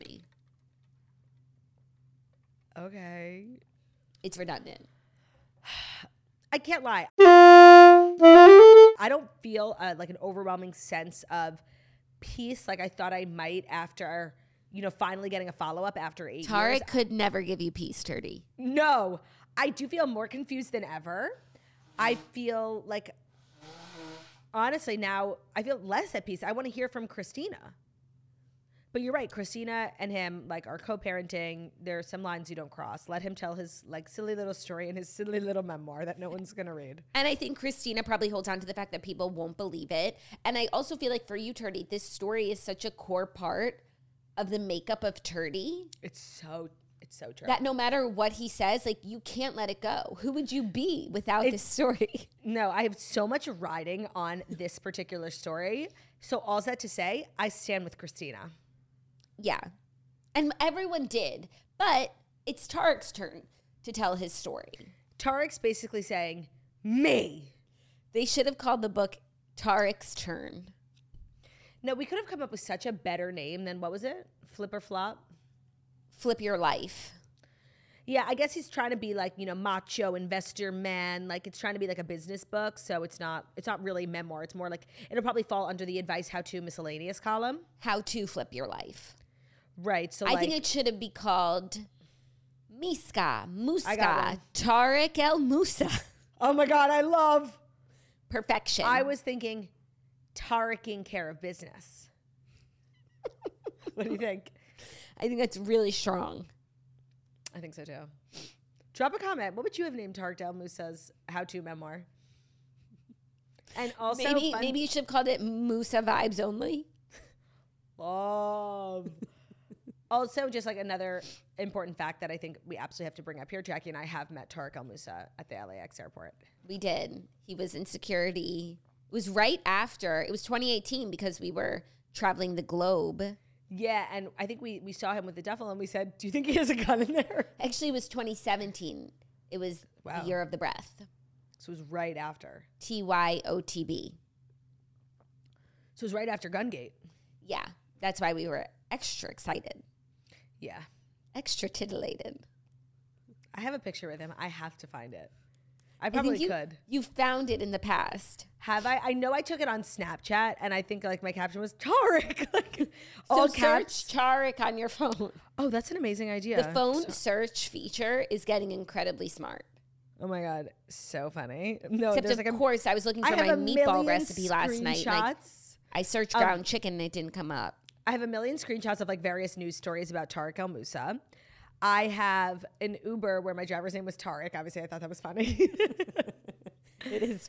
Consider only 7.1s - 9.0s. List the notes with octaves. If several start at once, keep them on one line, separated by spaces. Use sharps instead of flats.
G4
F4
E4
F4
G4
A4
A4